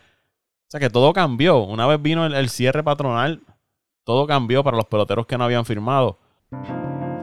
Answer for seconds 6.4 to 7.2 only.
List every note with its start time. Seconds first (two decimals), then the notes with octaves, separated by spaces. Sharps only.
6.52 G2 C3
6.68 C3 F3 A#3 D#4
6.84 G2 C#3
7.00 F3 A#3 D#4